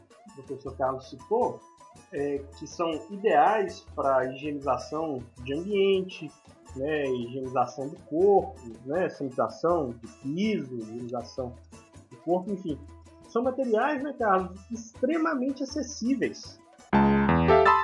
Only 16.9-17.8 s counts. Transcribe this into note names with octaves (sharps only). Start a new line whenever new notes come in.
C#2 G#3 A5
E2
G4 A4 E5 F5
A5 B5 C6 D#6 E6 A6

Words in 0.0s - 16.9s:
o professor Carlos citou, é, que são ideais para higienização de ambiente, né, higienização do corpo, né, sanitização de piso, higienização do corpo, enfim. São materiais, né, Carlos, extremamente acessíveis.